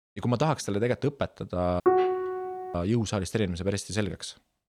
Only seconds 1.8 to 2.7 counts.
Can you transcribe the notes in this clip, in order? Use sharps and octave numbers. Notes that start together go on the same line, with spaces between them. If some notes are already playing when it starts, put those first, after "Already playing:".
F#4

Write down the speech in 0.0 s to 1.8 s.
ja kui ma tahaks talle tegelikult õpetada